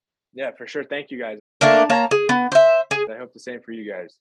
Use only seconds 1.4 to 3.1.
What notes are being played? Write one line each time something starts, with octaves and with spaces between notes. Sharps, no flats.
A3 A#3 D4 A#4
A#3 C#5 A5 A#5
G#4
B3
C5 E5
G#4